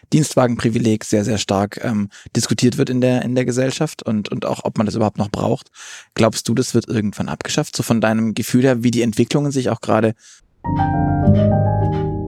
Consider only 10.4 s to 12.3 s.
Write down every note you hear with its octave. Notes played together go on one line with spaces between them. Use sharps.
G1 F2 D3 A#5
G5
G1 F2 D3 F5
F5
G#1 G#2 G3 D5
D#5
G#1 G#2 G3 G5
G#5
D#2 D#3 G3 G#5
D#3 G3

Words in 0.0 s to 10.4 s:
Dienstwagenprivileg sehr, sehr stark ähm, diskutiert wird in der, in der Gesellschaft und, und auch, ob man das überhaupt noch braucht. Glaubst du, das wird irgendwann abgeschafft? So von deinem Gefühl her, wie die Entwicklungen sich auch gerade